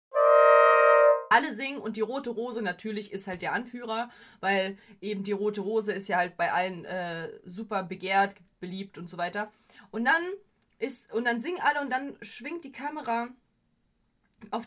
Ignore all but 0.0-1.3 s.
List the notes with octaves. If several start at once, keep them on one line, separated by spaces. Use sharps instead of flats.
A#4 C5 D5 D#5